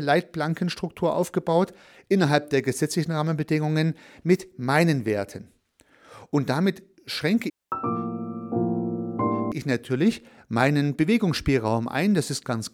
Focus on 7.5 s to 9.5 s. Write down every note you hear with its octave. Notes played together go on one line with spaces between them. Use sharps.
E6
A2 F3 A#3 D6
A2 F3 A#3
A2 G3 A#3 D4 C6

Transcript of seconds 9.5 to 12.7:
ich natürlich meinen Bewegungsspielraum ein, das ist ganz